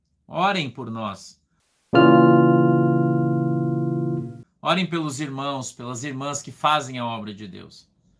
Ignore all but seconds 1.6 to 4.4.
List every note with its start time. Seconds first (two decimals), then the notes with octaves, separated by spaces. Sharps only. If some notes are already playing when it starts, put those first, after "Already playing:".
1.93 A#2 C#3 E3 F4 F6